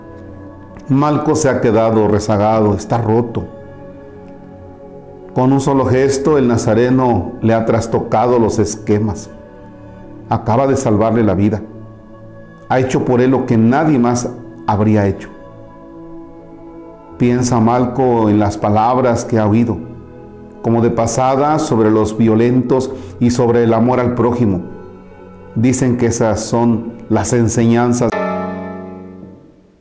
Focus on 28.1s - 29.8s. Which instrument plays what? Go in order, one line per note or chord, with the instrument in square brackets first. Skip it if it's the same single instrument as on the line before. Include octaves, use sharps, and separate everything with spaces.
[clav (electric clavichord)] F#2 G#3 A4 D5 E5